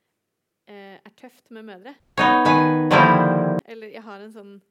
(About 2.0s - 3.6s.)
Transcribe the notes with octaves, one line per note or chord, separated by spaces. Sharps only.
B3 D#4 C#5
D#3 B4 G#5
D3 D#3 F3 G3 A#3 E4